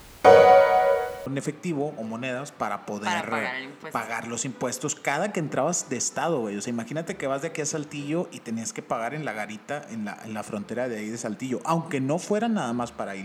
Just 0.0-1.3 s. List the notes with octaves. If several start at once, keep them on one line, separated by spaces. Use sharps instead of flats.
A#4 B4 C#5 D#5 F#5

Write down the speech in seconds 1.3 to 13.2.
en efectivo o monedas para poder pagar, los impuestos cada que entrabas de estado, güey. O sea, imagínate que vas de aquí a Saltillo y tenías que pagar en la garita, en la, en la frontera de ahí de Saltillo, aunque no fueran nada más para ahí